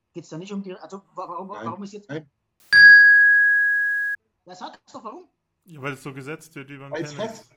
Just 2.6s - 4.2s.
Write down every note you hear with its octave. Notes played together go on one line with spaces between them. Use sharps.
G#6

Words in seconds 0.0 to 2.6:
es da nicht um die. Also warum, warum ist jetzt. Nein.